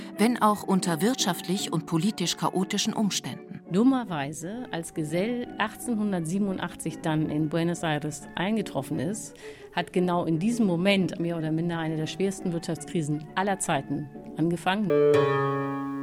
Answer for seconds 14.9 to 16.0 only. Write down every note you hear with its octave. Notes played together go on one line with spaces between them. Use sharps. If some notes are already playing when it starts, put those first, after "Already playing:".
Already playing: D3
C#3